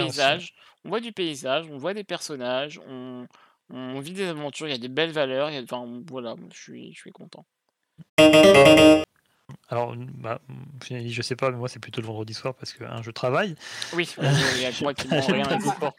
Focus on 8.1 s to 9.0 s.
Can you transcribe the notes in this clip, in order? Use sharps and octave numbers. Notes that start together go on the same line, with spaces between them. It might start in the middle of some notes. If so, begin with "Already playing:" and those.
D#3
D#3
G3
C#3
D#3
D#3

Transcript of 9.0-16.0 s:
Alors, bah, je sais pas, mais moi c'est plutôt le vendredi soir parce que un, je travaille. Oui, il y a moi qui rien